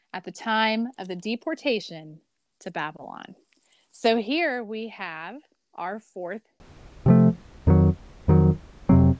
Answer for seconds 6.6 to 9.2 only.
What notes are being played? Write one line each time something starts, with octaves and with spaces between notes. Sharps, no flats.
C3 F3 A3
F2 D#3 F#3
F2 D#3 F#3
F2 C3 F#3 C4